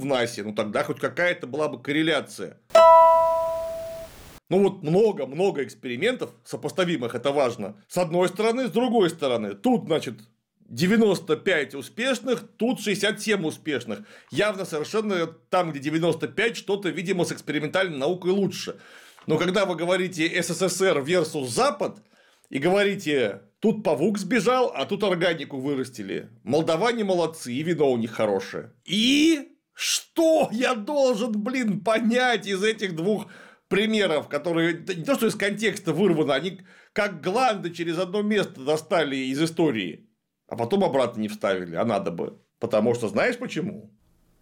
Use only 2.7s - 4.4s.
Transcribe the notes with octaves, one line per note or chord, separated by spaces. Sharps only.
E5 B5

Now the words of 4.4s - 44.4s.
Ну вот много-много экспериментов, сопоставимых, это важно. С одной стороны, с другой стороны. Тут, значит, 95 успешных, тут 67 успешных. Явно совершенно там, где 95, что-то, видимо, с экспериментальной наукой лучше. Но когда вы говорите СССР versus Запад, и говорите, тут павук сбежал, а тут органику вырастили. Молдаване молодцы, и вино у них хорошее. И что я должен, блин, понять из этих двух примеров, которые не то, что из контекста вырваны, они как гланды через одно место достали из истории а потом обратно не вставили, а надо бы. Потому что знаешь почему?